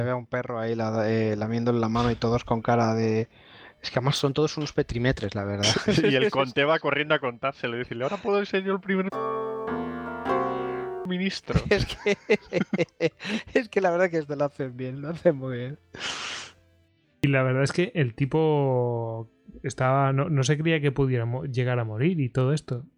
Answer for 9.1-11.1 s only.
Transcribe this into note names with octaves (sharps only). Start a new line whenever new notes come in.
C3 A3 D5 C#6 D6
E2 A#3 F4
A#4 E5
C2 A#3 F#4 G4 C5 F5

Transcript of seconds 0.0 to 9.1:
le ve a un perro ahí la, eh, lamiéndole la mano y todos con cara de. Es que además son todos unos petrimetres, la verdad. y el conte va corriendo a contárselo y decirle, ahora puedo ser yo el primer